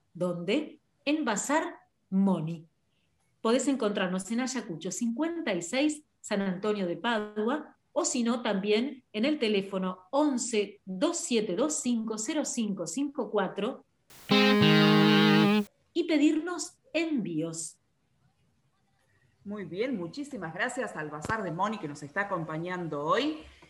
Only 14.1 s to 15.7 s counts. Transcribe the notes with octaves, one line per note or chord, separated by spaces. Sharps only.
G#3 C4
D#3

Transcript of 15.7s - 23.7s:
y pedirnos envíos. Muy bien, muchísimas gracias al Bazar de Moni que nos está acompañando hoy.